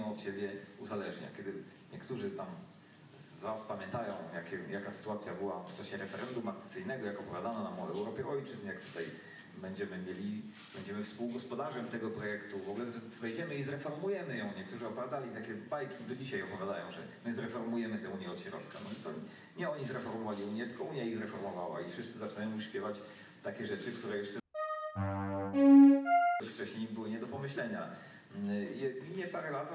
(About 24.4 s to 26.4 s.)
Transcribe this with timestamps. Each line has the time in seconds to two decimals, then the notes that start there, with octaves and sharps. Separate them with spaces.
24.54 D#5
24.95 G2
25.53 C#4
26.05 F5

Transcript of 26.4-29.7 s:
wcześniej były nie do pomyślenia. I nie parę lat,